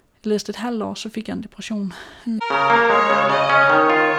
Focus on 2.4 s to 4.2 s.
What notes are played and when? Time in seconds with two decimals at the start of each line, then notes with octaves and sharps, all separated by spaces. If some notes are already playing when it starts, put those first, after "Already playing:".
Already playing: A#4
2.50 C#3
2.70 A#3
2.90 G#3 C#5
3.10 C#3
3.29 C#3 D#5
3.50 C#4
3.69 D#3 C#5
3.90 F4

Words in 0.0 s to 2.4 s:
Jeg læste et halvt år, så fik jeg en depression. Mm.